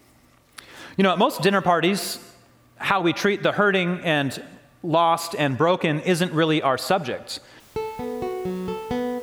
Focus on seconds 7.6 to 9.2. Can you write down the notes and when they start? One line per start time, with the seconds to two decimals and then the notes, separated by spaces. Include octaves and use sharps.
7.76 A4
7.99 B3
8.22 F#4
8.45 F#3
8.68 A4
8.91 B3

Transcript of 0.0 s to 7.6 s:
You know, at most dinner parties, how we treat the hurting and lost and broken isn't really our subject.